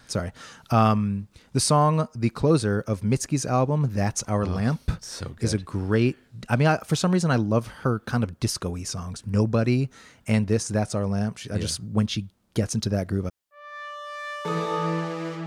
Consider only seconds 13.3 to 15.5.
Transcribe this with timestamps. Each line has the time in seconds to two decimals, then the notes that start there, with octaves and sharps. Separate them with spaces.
13.53 D5
14.45 E3 A4 D#6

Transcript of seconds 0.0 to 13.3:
Sorry, um, the song, the closer of Mitski's album, "That's Our Lamp," Oh, so is a great. I mean, I, for some reason, I love her kind of disco-y songs. Nobody and this, "That's Our Lamp." She, I just when she gets into that groove, I